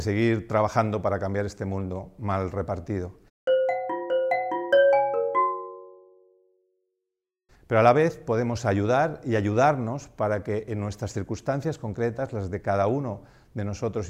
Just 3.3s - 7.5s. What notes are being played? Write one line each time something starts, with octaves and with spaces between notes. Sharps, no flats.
C5
F#5
F4
C5
F#5
F4
C#5
G#5
A#4
F#4